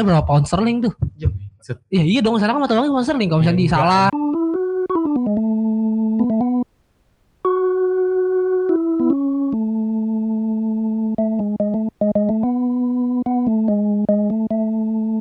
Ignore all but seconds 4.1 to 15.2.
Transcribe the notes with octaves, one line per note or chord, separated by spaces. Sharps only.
D4
E4
F#4
F#4
E4
D4
B3
G#3
A3
B3
A3
B3
F#4
E4
B3
C#4
A3
A3
G#3
G#3
A3
G#3
G#3
A3
B3
B3
A3
G#3
G#3
A3
A3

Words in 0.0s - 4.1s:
berapa pound sterling tuh? Maksud- Iya iya dong, sana kan mata uangnya pound sterling kalau misalnya Ya, di enggak, salah